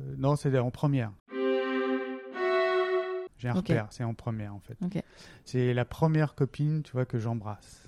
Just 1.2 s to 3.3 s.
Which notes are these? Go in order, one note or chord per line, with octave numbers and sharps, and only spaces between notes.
C4 G4
F#4 E5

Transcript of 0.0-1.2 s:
non, c'est en première.